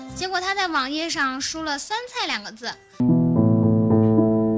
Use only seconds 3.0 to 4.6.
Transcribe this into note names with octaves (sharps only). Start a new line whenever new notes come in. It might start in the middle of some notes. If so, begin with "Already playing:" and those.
Already playing: B2 B3
E3
A2
A2
A2
E4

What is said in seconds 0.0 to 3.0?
结果他在网页上输了“酸菜”两个字。